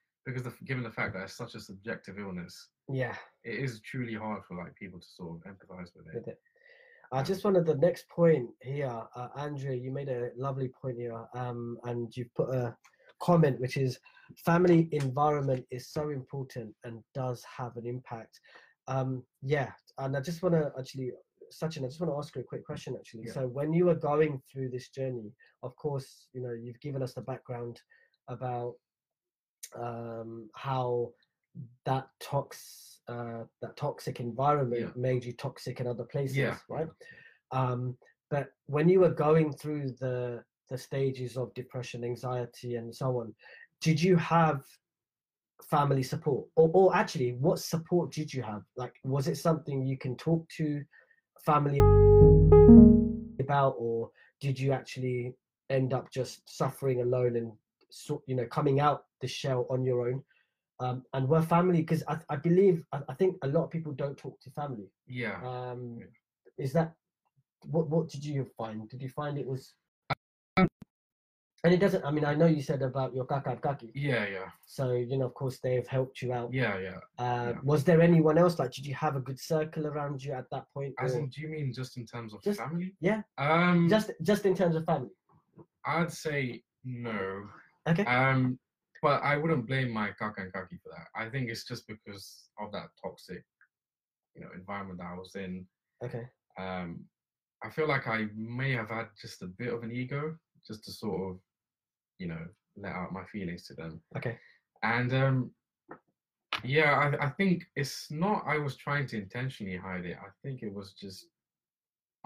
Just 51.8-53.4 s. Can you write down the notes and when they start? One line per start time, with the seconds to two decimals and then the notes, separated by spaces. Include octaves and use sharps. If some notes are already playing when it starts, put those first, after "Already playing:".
Already playing: G1 G2 D3 G#4
52.20 G1 F2 D#3
52.52 G#4
52.68 A#3
52.77 G#3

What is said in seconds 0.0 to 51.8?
because of, given the fact that it's such a subjective illness. Yeah, it is truly hard for like people to sort of empathize with it. With it. I just wanted the next point here, uh, Andrea. You made a lovely point here, um, and you put a comment which is family environment is so important and does have an impact. Um, yeah, and I just want to actually, Sachin, I just want to ask you a quick question actually. Yeah. So when you were going through this journey, of course, you know you've given us the background about um, how that tox uh, that toxic environment yeah. made you toxic in other places, yeah. right? Um, but when you were going through the the stages of depression, anxiety, and so on, did you have family support, or, or actually, what support did you have? Like, was it something you can talk to family